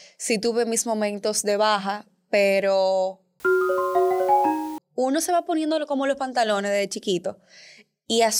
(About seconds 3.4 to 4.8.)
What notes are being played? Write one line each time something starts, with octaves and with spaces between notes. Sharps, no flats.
F#4 F6
D#6
C#5
C6
F#4 F5
F#5
C#5
G#5
D#4 A#5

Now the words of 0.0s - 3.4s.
sí tuve mis momentos de baja, pero